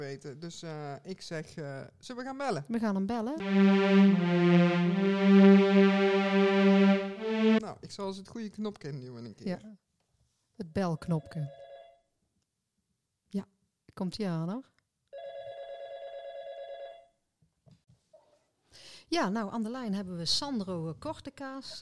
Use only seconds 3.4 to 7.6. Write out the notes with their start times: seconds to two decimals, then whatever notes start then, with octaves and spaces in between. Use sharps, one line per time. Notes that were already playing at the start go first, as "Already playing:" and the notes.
Already playing: G3
4.06 F3
4.83 G3
7.14 A3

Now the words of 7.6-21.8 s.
Nou, ik zal eens het goede knopje induwen een keer. Ja. Het belknopje. Ja, komt hij aan hoor. Ja, nou aan de lijn hebben we Sandro eh, Kortekaas.